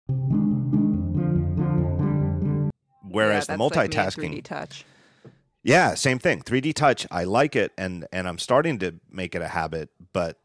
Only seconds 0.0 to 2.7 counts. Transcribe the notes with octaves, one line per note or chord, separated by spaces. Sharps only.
C3
D#3 G#3 D4
C3
D#3 G#3 D4
F2
D3 F3
F2
D3 F3
F2
D3 G3
F2
D3 G3